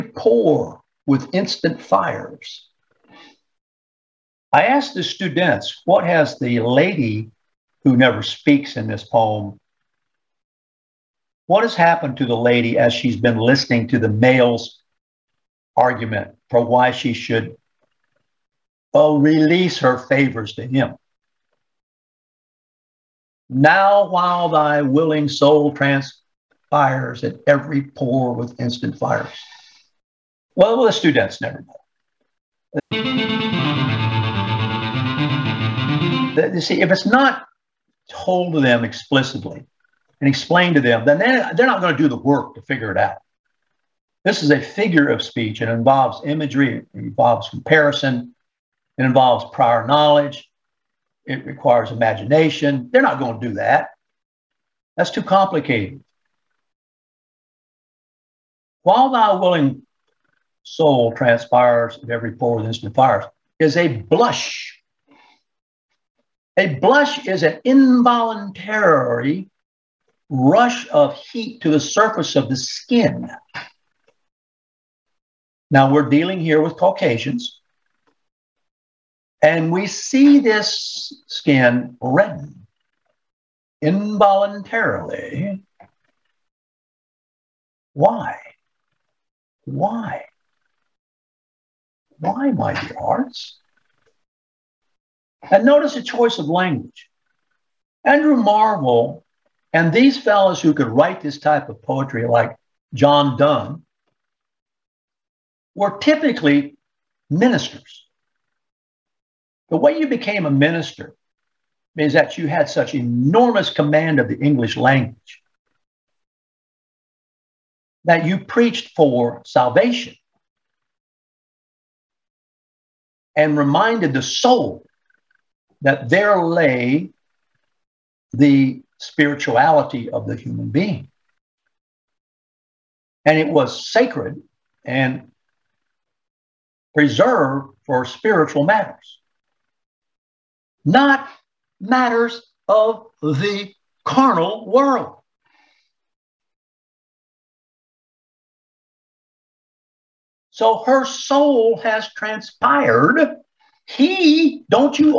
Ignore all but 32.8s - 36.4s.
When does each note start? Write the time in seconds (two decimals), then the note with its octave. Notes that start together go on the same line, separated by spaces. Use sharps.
32.93 A3
33.05 C4
33.18 A3
33.29 A3
33.40 A3
33.53 F3
33.58 C3
33.64 D3
33.76 C3
33.88 A2
33.99 A2
34.12 A2
34.23 A2
34.35 G2
34.47 A2
34.59 A2
34.70 A2
34.82 A2
34.94 C3
35.05 C3
35.18 D3
35.29 C3
35.45 A2
35.60 A2
35.77 C3
35.89 D3
36.01 F3
36.12 C4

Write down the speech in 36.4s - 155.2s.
Uh, you see, if it's not told to them explicitly and explained to them, then they're, they're not going to do the work to figure it out. This is a figure of speech. It involves imagery, it involves comparison, it involves prior knowledge, it requires imagination. They're not going to do that. That's too complicated. While thy willing soul transpires at every pore instant fires, is a blush. A blush is an involuntary rush of heat to the surface of the skin. Now we're dealing here with Caucasians, and we see this skin redden involuntarily. Why? Why? Why, my dear hearts? And notice the choice of language. Andrew Marvell and these fellows who could write this type of poetry, like John Donne, were typically ministers. The way you became a minister means that you had such enormous command of the English language that you preached for salvation and reminded the soul that there lay the spirituality of the human being. And it was sacred and preserved for spiritual matters, not matters of the carnal world. So her soul has transpired. He, don't you